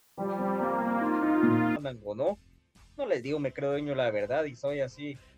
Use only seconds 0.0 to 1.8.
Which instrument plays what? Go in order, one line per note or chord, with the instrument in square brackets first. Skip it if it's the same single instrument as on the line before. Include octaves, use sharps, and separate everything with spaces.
[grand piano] F3 [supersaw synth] G3
[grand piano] C4
[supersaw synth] A#3 [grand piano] C4
[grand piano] C4
[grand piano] D#4 [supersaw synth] F4
[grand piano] D#4
A#2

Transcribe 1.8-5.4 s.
Anangonó. No les digo, me creo dueño la verdad y soy así